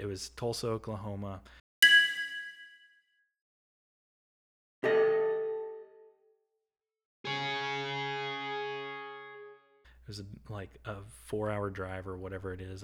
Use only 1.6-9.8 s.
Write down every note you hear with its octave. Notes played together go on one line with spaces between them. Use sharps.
G#6 B6 F#7
G4 A4 D#5
G#4 C#5